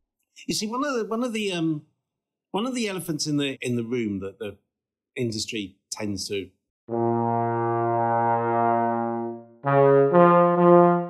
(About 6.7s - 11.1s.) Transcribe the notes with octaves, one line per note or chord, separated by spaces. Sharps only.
A#2
C#3
F3
F3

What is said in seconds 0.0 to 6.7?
you see, one of the, one of the, um, one of the elephants in the, in the room that the industry tends to